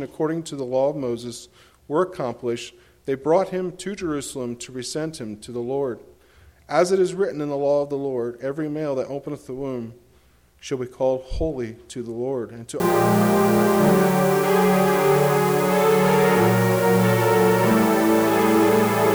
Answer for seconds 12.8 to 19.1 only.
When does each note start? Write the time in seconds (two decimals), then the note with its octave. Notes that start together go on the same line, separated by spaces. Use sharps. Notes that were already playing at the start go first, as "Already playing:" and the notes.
Already playing: A#2 F3 G#3 G4
13.79 D3 F#3
14.43 G#4
15.07 D3 F#3
15.71 A4
16.02 A#4
16.35 A#2 F#3
16.99 A4
17.62 A2 E3 G3
18.26 G#4